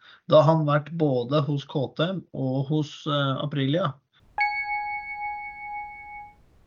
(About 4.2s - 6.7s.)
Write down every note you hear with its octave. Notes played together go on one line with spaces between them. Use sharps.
G#5 C#7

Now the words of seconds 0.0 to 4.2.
Da har han vært både hos KTM og hos Aprilia